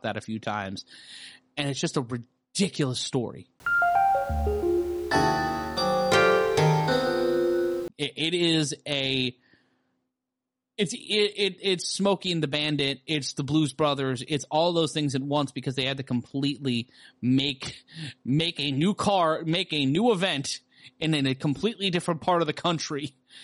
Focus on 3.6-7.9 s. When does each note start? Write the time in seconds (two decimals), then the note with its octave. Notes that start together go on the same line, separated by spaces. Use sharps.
3.66 F6
3.82 F5
3.95 G5
4.15 C#5
4.30 D2
4.47 G#4
4.63 F4
5.11 D#2 E4 F#4 G#4 G5 A5 D#6 A6
5.77 F#3 C5 G5 G#5 D6
6.12 F4 G4 A4 D5 D7
6.57 D#3 G#4 A5
6.88 B3 C4 F#6
7.04 F4